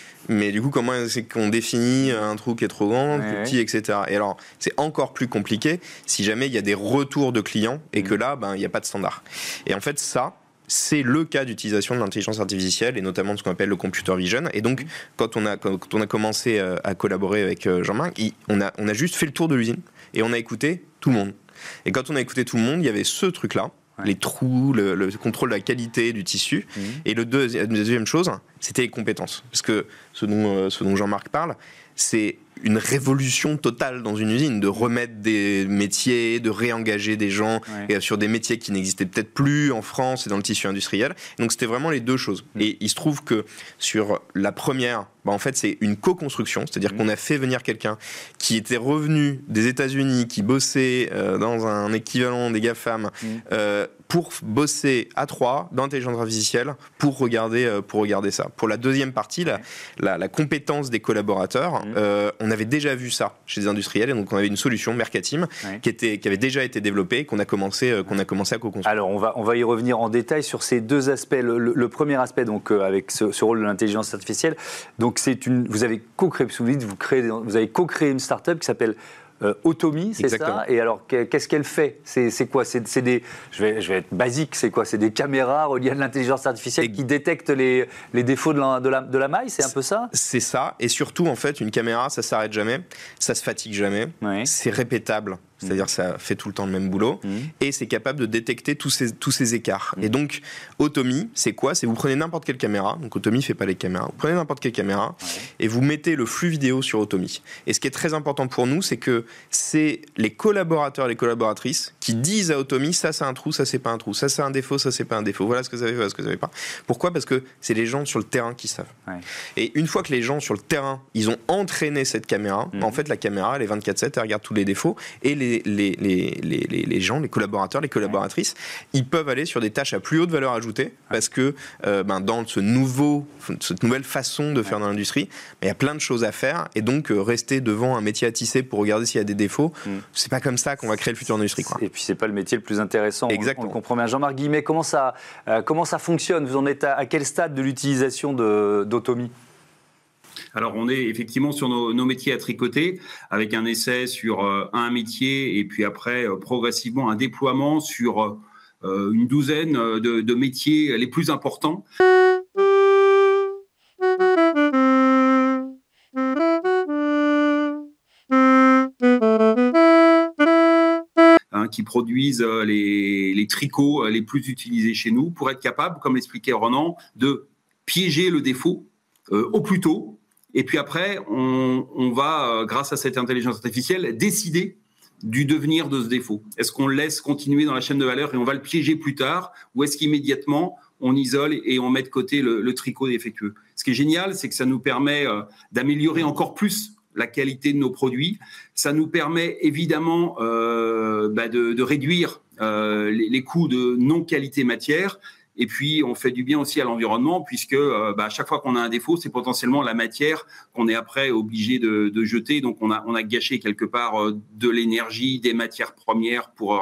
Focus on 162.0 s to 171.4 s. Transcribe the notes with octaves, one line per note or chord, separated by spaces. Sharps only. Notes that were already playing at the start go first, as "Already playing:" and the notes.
Already playing: F#4
G4
F#4
F#4
E4
D4
C4
C4
D4
E4
F#4
D4
C4
B3
A3
A3
B3
E4
D4
E4
E4